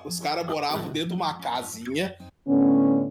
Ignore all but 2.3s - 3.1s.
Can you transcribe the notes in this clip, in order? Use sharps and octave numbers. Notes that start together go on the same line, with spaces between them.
A2 D3 B3 C#4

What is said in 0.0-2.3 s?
os caras moravam dentro de uma casinha